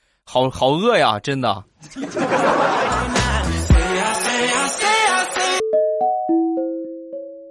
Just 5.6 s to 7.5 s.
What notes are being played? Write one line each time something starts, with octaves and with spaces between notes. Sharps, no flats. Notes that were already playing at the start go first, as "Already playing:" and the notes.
Already playing: A4
D#5
F#5
E4
C5
E4
C#5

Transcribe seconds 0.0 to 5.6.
好好饿呀，真的。